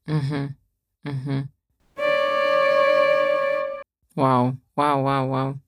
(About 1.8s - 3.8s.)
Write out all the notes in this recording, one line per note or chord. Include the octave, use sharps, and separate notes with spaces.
C#5 D5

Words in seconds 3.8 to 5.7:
Wow, wow, wow, wow.